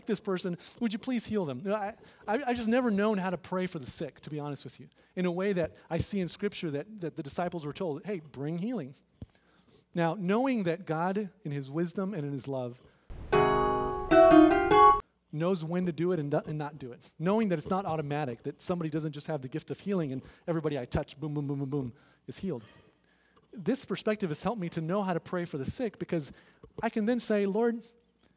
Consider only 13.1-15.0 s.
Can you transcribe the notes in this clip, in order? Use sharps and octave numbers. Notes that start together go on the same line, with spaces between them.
C3 D#3 G#3 F#4 G#4
E4 F#4
D#4 F4
F4 G4
F#4 G#4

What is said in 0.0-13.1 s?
this person, would you please heal them? You know, I, I, I just never known how to pray for the sick, to be honest with you, in a way that I see in Scripture that, that the disciples were told, hey, bring healing. Now, knowing that God, in His wisdom and in His love,